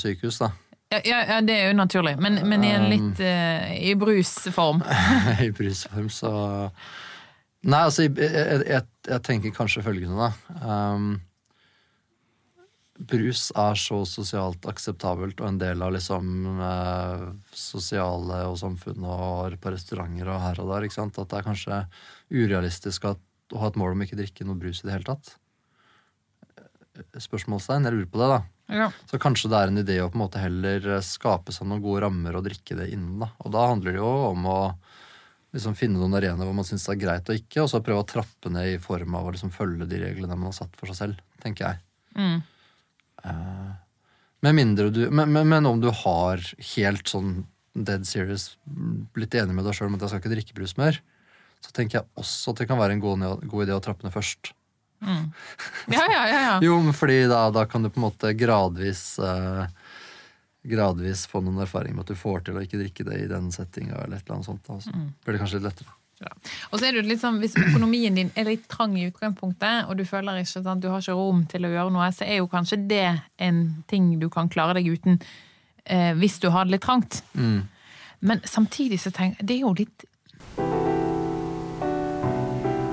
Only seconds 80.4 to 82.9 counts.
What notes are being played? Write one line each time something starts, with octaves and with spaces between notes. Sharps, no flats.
E2 C3 E3 G4 B4
F#4 A4
E4 G4
D4 F#4
C2 B2
E4 G4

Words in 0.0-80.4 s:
sykehus, da. Ja, ja, ja det er jo naturlig, men, men i en litt uh, i brusform. I brusform, så Nei, altså, jeg, jeg, jeg, tenker kanskje følgende, da. Um, brus er så sosialt akseptabelt og en del av liksom eh, sosiale og samfunnet og på restauranter og her og der, ikke sant? at det er kanskje urealistisk at, å ha et mål om ikke drikke noe brus i det hele tatt. Spørsmålstegn. Jeg lurer på det, da. Ja. Så kanskje det er en idé å på en måte heller skape seg noen gode rammer og drikke det innen. da. Og da handler det jo om å liksom finne noen arenaer hvor man syns det er greit og ikke, og så prøve å trappe ned i form av å liksom følge de reglene man har satt for seg selv, tenker jeg. Mm. Eh, med mindre du men, men, men om du har helt sånn dead serious blitt enig med deg sjøl om at jeg skal ikke drikke brus mer, så tenker jeg også at det kan være en god, god idé å trappe ned først. Ja, ja, ja. ja. Jo, men fordi da, da kan du på en måte gradvis eh, Gradvis få noen erfaring med at du får til å ikke drikke det i den settinga, eller et eller annet sånt. da, så blir det kanskje litt lettere. Ja. Og så er det litt sånn, Hvis økonomien din er litt trang i utgangspunktet, og du føler ikke sant, du har ikke rom til å gjøre noe, så er jo kanskje det en ting du kan klare deg uten eh, hvis du har det litt trangt. Mm. Men samtidig så tenker jeg det er jo litt